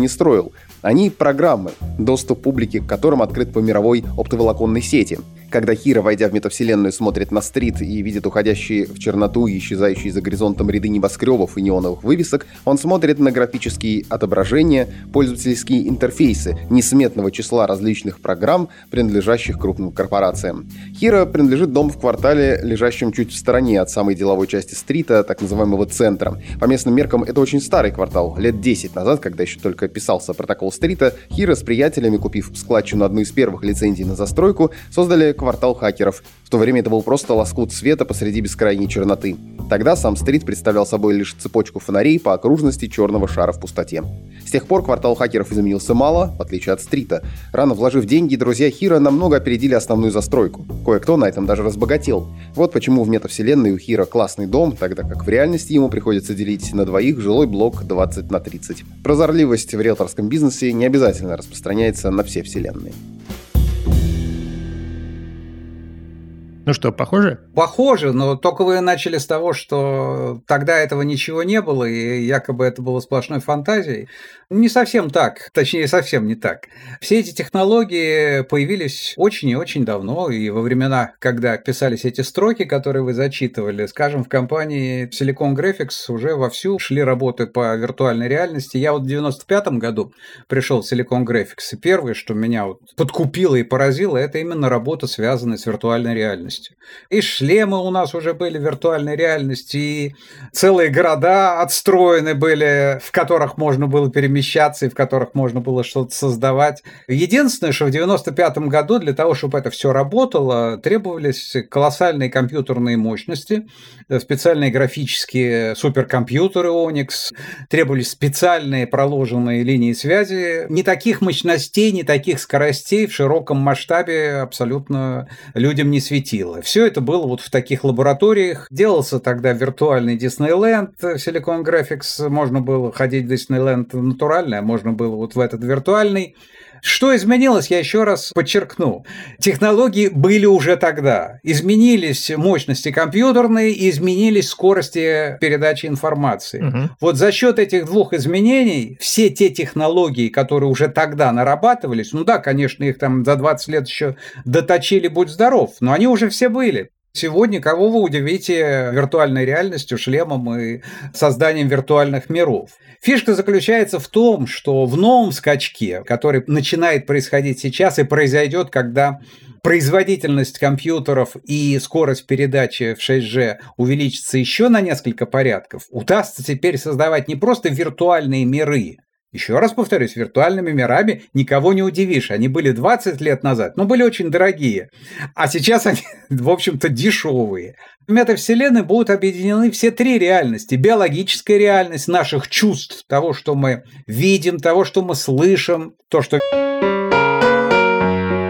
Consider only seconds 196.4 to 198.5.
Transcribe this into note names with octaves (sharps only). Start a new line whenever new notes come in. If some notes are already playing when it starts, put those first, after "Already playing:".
Already playing: C#5
C#4
G3
C#3 A#4
A#3 B4
F#3 A#4
F#2
F#3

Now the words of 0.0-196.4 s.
не строил. Они программы, доступ публики к которым открыт по мировой оптоволоконной сети. Когда Хира, войдя в метавселенную, смотрит на стрит и видит уходящие в черноту и исчезающие за горизонтом ряды небоскребов и неоновых вывесок, он смотрит на графические отображения, пользовательские интерфейсы несметного числа различных программ, принадлежащих крупным корпорациям. Хира принадлежит дом в квартале, лежащем чуть в стороне от самой деловой части стрита, так называемого центра. По местным меркам это очень старый квартал. Лет 10 назад, когда еще только писался протокол стрита, Хира с приятелями, купив складчину одну из первых лицензий на застройку, создали квартал хакеров. В то время это был просто лоскут света посреди бескрайней черноты. Тогда сам стрит представлял собой лишь цепочку фонарей по окружности черного шара в пустоте. С тех пор квартал хакеров изменился мало, в отличие от стрита. Рано вложив деньги, друзья Хира намного опередили основную застройку. Кое-кто на этом даже разбогател. Вот почему в метавселенной у Хира классный дом, тогда как в реальности ему приходится делить на двоих жилой блок 20 на 30. Прозорливость в риэлторском бизнесе не обязательно распространяется на все вселенные. Ну что, похоже? Похоже, но только вы начали с того, что тогда этого ничего не было, и якобы это было сплошной фантазией. Не совсем так, точнее, совсем не так. Все эти технологии появились очень и очень давно, и во времена, когда писались эти строки, которые вы зачитывали, скажем, в компании Silicon Graphics уже вовсю шли работы по виртуальной реальности. Я вот в 95 году пришел в Silicon Graphics, и первое, что меня вот подкупило и поразило, это именно работа, связанная с виртуальной реальностью реальностью. И шлемы у нас уже были в виртуальной реальности, и целые города отстроены были, в которых можно было перемещаться и в которых можно было что-то создавать. Единственное, что в 95 году для того, чтобы это все работало, требовались колоссальные компьютерные мощности, специальные графические суперкомпьютеры Onyx, требовались специальные проложенные линии связи. Не таких мощностей, не таких скоростей в широком масштабе абсолютно людям не светило светило. Все это было вот в таких лабораториях. Делался тогда виртуальный Диснейленд Silicon Graphics. Можно было ходить в Диснейленд натуральный, а можно было вот в этот виртуальный. Что изменилось, я еще раз подчеркну. Технологии были уже тогда. Изменились мощности компьютерные, изменились скорости передачи информации. Угу. Вот за счет этих двух изменений все те технологии, которые уже тогда нарабатывались, ну да, конечно, их там за 20 лет еще доточили, будь здоров, но они уже все были. Сегодня кого вы удивите виртуальной реальностью, шлемом и созданием виртуальных миров? Фишка заключается в том, что в новом скачке, который начинает происходить сейчас и произойдет, когда производительность компьютеров и скорость передачи в 6G увеличится еще на несколько порядков, удастся теперь создавать не просто виртуальные миры, еще раз повторюсь, виртуальными мирами никого не удивишь. Они были 20 лет назад, но были очень дорогие. А сейчас они, в общем-то, дешевые. В метавселенной будут объединены все три реальности. Биологическая реальность наших чувств, того, что мы видим, того, что мы слышим, то, что в